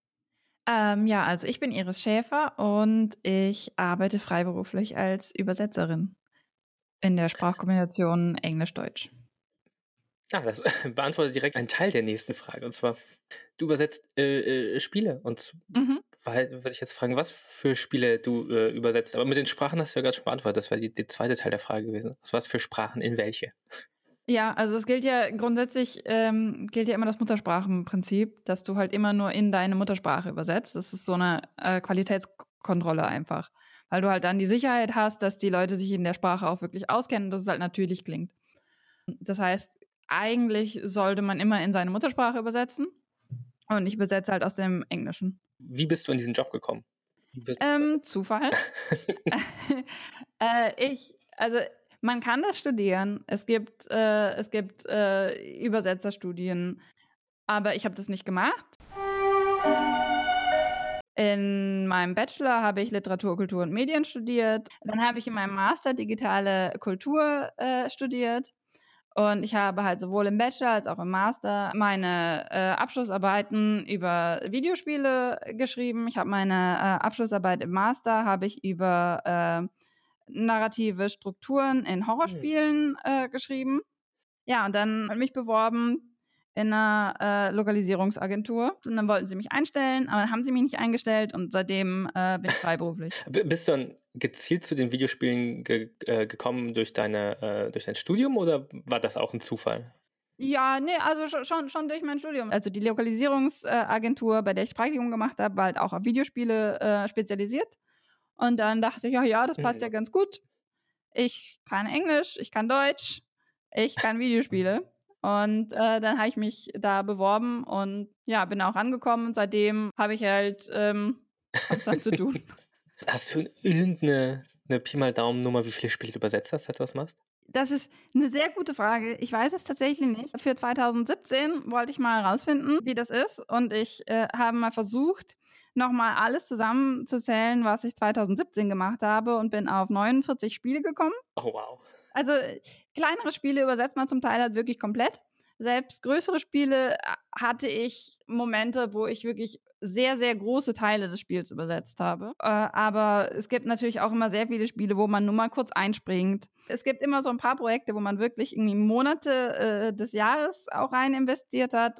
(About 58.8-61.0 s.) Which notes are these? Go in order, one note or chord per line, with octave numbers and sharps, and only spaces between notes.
G4
B3 D4 D#5 F#5
D#5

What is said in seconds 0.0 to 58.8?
Ähm, ja, also ich bin Iris Schäfer und ich arbeite freiberuflich als Übersetzerin in der Sprachkombination Englisch-Deutsch. Ah, das beantwortet direkt einen Teil der nächsten Frage. Und zwar, du übersetzt äh, äh, Spiele. Und mhm. würde ich jetzt fragen, was für Spiele du äh, übersetzt. Aber mit den Sprachen hast du ja gerade schon beantwortet. Das war die, der zweite Teil der Frage gewesen. Was für Sprachen in welche? Ja, also es gilt ja grundsätzlich, ähm, gilt ja immer das Muttersprachenprinzip, dass du halt immer nur in deine Muttersprache übersetzt. Das ist so eine äh, Qualitätskontrolle einfach. Weil du halt dann die Sicherheit hast, dass die Leute sich in der Sprache auch wirklich auskennen, dass es halt natürlich klingt. Das heißt, eigentlich sollte man immer in seine Muttersprache übersetzen. Und ich übersetze halt aus dem Englischen. Wie bist du in diesen Job gekommen? Ähm, Zufall. äh, ich, also man kann das studieren. Es gibt, äh, es gibt äh, Übersetzerstudien, aber ich habe das nicht gemacht.